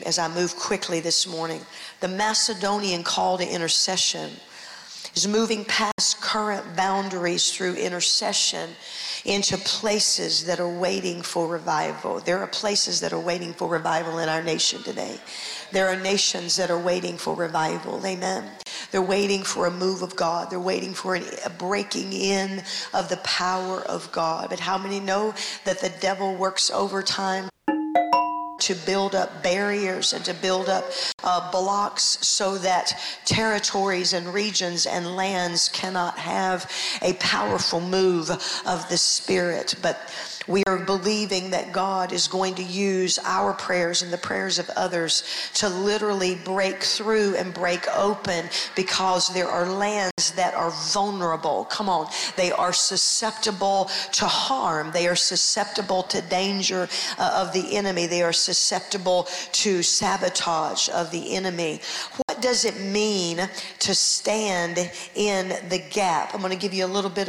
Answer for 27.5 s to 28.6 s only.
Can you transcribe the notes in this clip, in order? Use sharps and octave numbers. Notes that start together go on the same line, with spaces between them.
D#4
F5
B5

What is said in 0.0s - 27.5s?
as I move quickly this morning, the Macedonian call to intercession is moving past current boundaries through intercession into places that are waiting for revival. There are places that are waiting for revival in our nation today. There are nations that are waiting for revival. Amen. They're waiting for a move of God. They're waiting for a breaking in of the power of God. But how many know that the devil works overtime